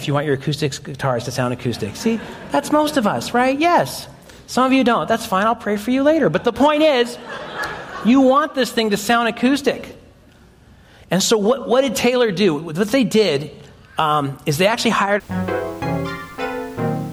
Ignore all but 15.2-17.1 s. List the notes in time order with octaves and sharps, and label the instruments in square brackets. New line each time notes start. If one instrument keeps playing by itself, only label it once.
[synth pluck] G2 F#3 G#6
E4 F#4 G#4 B4 C5
F2 C3 E3 C#4 G#5 C7
C6 D6 F6 A6 A#6 C7
C4 A4 B4 F5 A6 D#7
A#2 D#3 F#3 C4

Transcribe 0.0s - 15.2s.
if you want your acoustic guitars to sound acoustic. See, that's most of us, right? Yes. Some of you don't. That's fine. I'll pray for you later. But the point is, you want this thing to sound acoustic. And so, what, what did Taylor do? What they did um, is they actually hired